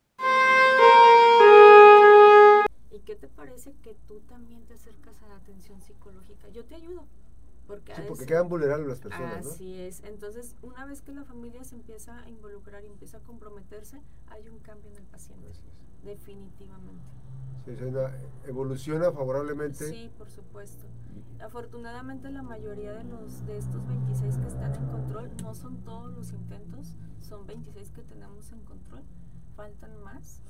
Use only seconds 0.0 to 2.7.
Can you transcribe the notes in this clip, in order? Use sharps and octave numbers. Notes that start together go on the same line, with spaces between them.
C5
A#4
G#4
G#4